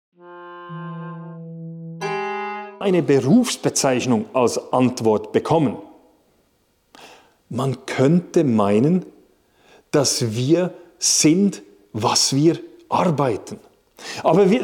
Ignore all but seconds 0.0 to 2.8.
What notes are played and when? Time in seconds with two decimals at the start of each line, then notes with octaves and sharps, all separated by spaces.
0.15 F3
0.69 E3
2.01 G#3 G4 G5 B5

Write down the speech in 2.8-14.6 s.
eine Berufsbezeichnung als Antwort bekommen. Man könnte meinen, dass wir sind, was wir arbeiten. Aber wir,